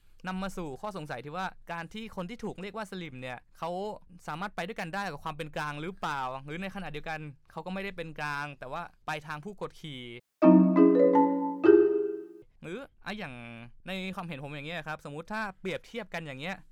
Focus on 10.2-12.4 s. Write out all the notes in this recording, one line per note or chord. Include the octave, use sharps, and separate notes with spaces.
F#3 C4 D#4 E4 D#5
C#4 E4 G#4
B4 C#5
C#4 A5
E4 F4 G4 G#4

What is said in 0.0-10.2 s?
นำมาสู่ข้อสงสัยที่ว่าการที่คนที่ถูกเรียกว่าสลิมเนี่ยเขาสามารถไปด้วยกันได้กับความเป็นกลางหรือเปล่า หรือในขณะเดียวกันเขาก็ไม่ได้เป็นกลาง แต่ว่าไปทางผู้กดขี่